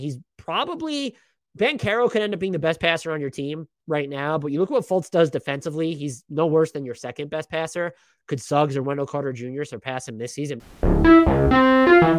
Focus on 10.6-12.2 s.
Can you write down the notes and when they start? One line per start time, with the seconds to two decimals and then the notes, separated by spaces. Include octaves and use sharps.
10.83 D1
11.04 E4
11.26 C#2
11.51 C4
11.87 F4
12.02 E3